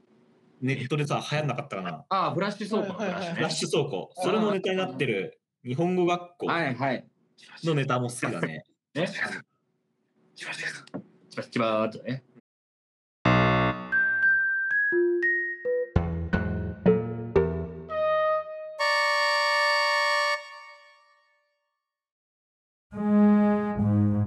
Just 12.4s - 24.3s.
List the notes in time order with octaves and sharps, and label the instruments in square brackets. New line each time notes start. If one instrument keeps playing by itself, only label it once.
[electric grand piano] B1
[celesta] G6
G6
G#6
F4
A#6
B4
[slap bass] E2
[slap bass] E2 G#2 F#3 [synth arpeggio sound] F#6
[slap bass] A#2 [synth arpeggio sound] F#3 A4
[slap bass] E2 [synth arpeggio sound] G4 A#4
[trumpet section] D#5
[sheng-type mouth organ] D5 A#5 C#6
[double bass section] G#3
G#2